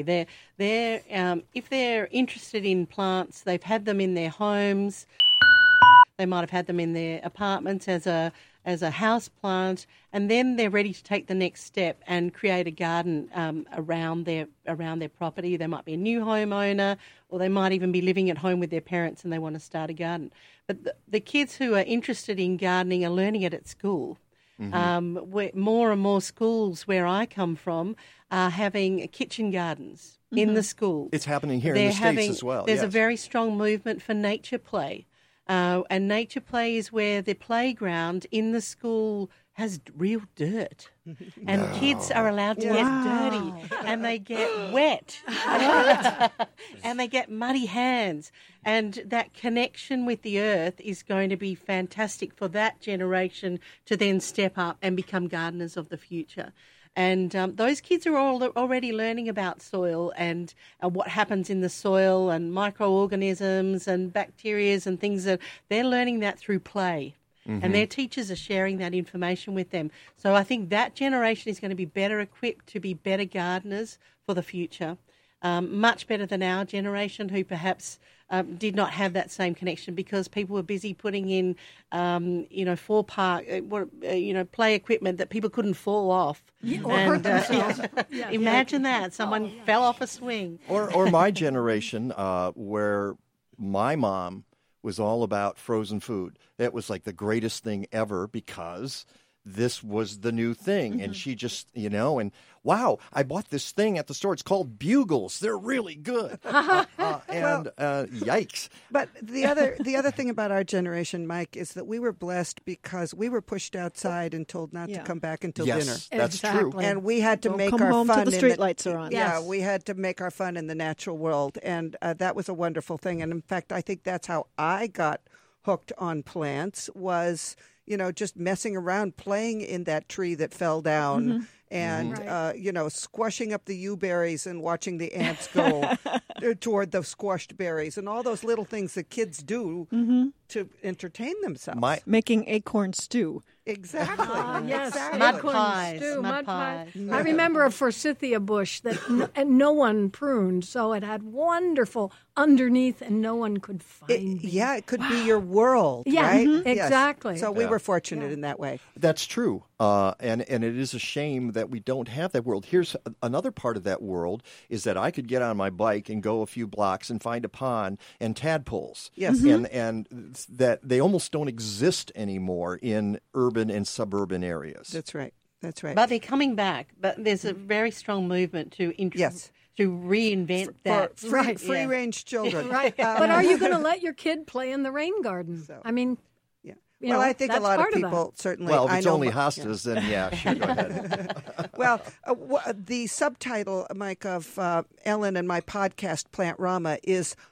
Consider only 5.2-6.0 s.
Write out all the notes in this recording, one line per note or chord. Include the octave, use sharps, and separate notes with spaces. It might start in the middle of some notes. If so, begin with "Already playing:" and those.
Already playing: F#7
F#6
B5